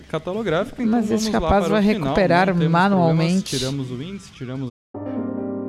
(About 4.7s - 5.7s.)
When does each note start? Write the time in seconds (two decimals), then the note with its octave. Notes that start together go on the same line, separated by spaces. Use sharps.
4.94 G#2 D4
5.06 C4
5.16 G3 A#3
5.27 C4
5.38 G3